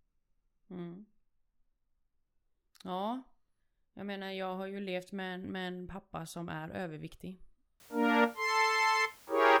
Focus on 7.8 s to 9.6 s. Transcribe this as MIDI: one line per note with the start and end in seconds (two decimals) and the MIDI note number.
7.92 8.24 58
7.92 8.24 62
7.92 8.24 70
8.37 9.05 69
8.37 9.05 84
9.30 9.56 64
9.30 9.56 67
9.30 9.56 68
9.30 9.56 70
9.30 9.56 73